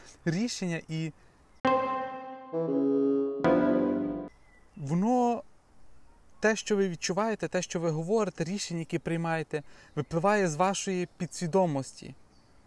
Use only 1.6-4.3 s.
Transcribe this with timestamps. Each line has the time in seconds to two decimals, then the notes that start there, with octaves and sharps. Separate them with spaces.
1.65 C4 C5
2.53 E3
2.67 C#3
3.44 G1 F3 B3 E4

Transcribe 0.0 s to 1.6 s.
рішення, і